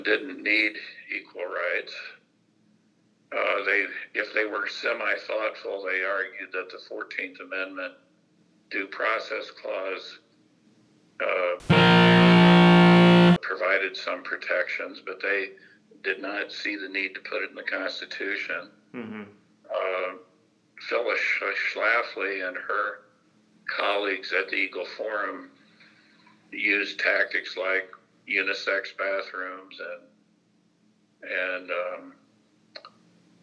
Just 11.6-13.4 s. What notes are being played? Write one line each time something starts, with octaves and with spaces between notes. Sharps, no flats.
F3 A#4